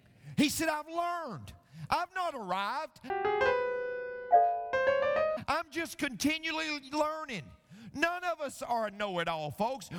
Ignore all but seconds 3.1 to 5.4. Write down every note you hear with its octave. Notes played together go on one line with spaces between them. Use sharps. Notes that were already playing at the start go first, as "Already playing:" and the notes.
Already playing: F#4 G4
G#4
C5
B4
A4 D5 F5 G#5
C5
C#5
D5
D#5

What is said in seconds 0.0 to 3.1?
He said, I've learned. I've not arrived.